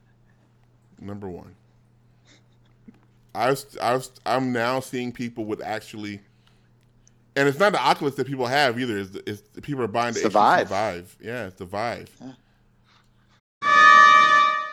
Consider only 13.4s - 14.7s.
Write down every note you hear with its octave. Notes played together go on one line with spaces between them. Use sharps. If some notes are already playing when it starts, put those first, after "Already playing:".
D5 D#5